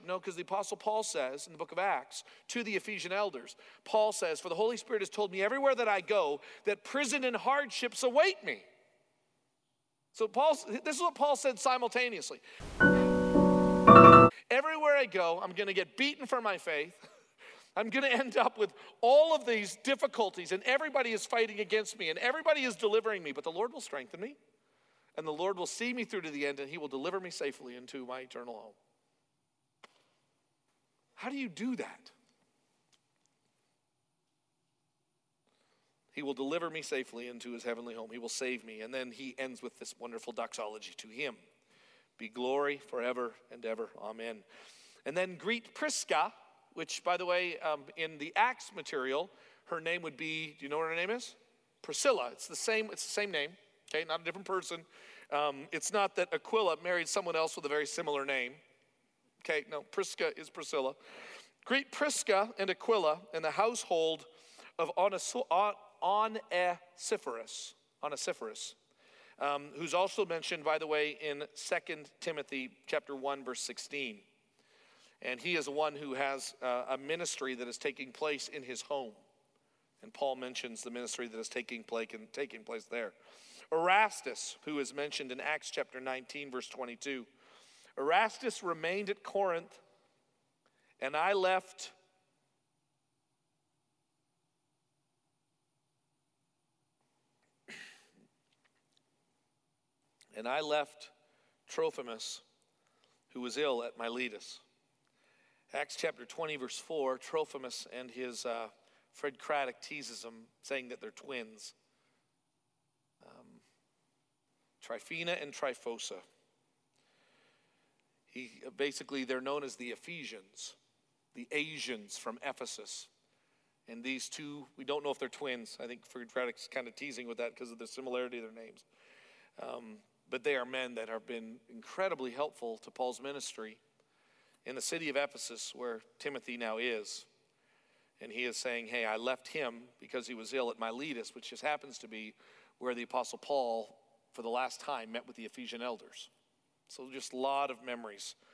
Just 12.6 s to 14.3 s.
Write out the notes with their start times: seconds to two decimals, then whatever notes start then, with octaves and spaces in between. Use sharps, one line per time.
12.80 F#3 B3 D4 F#6
13.34 F#3 B3 D4
13.87 A#2 F#3 B3 E4 D6
13.95 E6
14.04 D6
14.12 E6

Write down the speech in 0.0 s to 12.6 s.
No, because the Apostle Paul says in the book of Acts to the Ephesian elders, Paul says, For the Holy Spirit has told me everywhere that I go that prison and hardships await me. So Paul, this is what Paul said simultaneously.